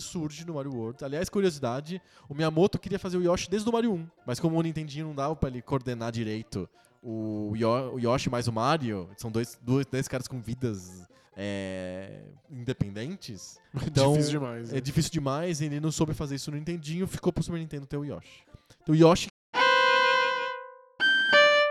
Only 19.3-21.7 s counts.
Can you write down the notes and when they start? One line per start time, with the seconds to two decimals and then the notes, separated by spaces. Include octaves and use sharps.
19.54 B4 C5
21.00 G6
21.33 D5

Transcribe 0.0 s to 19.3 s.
surge no Mario World. Aliás, curiosidade, o Miyamoto queria fazer o Yoshi desde o Mario 1, mas como o Nintendinho não dava pra ele coordenar direito o, Yo- o Yoshi mais o Mario, são dois, dois, dois caras com vidas é, independentes, Então, Difícil demais. né? é difícil demais, ele não soube fazer isso no Nintendinho, ficou pro Super Nintendo ter o Yoshi. Então o Yoshi